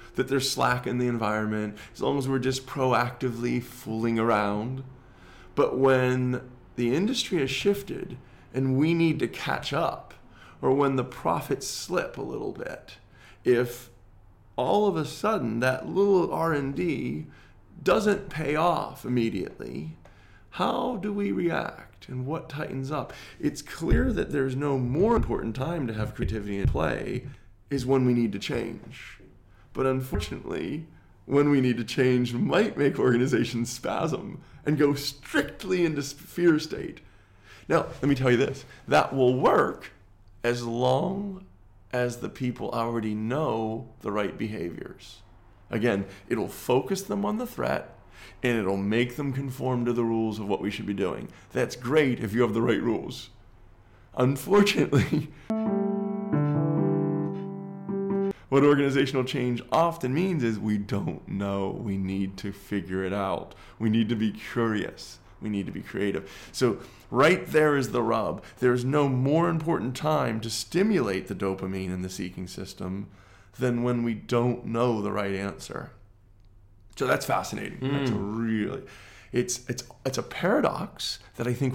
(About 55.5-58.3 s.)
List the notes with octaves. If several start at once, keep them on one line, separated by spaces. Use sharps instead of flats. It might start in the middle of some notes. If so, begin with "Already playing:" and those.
Already playing: A3
G3
D3
E3
G3
G3
G3